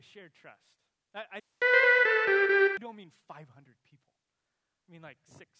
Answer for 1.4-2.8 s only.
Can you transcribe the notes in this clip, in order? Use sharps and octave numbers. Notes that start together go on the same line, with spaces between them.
B4
C5
B4
A4
G4
G4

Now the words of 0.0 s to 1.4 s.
a shared trust. I,